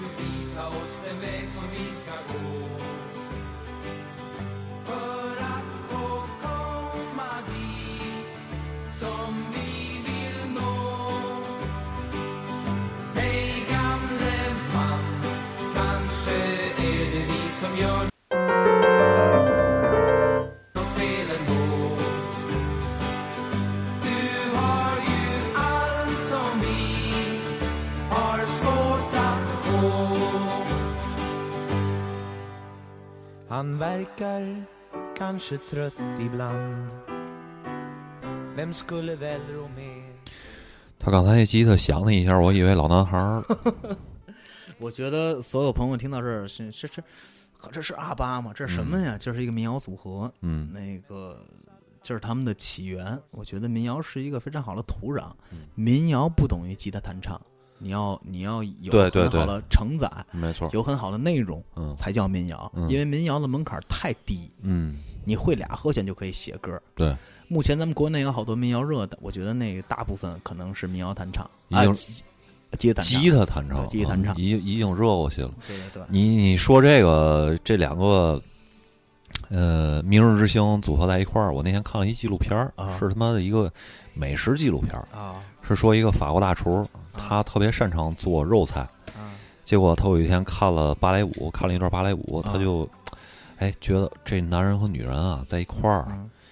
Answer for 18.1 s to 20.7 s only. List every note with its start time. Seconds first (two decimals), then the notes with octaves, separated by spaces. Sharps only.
18.31 F#3 C5
18.48 F#3 A#4
18.65 F#3 A4
18.82 F#3 C5
18.98 G2 D5
19.16 G2 D#5
19.32 C3 D5
19.46 C2 C5
19.58 D5
19.67 C3
19.83 C2 D5
19.92 A4
19.96 C2 A#4
20.08 C5
20.21 D5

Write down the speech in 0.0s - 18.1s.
visa oss den väg som vi ska gå? För